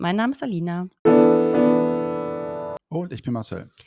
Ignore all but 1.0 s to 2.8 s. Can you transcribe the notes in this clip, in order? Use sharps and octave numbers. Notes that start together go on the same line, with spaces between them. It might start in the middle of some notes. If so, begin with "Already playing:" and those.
E3 B3 D4 A4
E3 B3 D4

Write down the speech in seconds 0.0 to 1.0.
Mein Name ist Alina.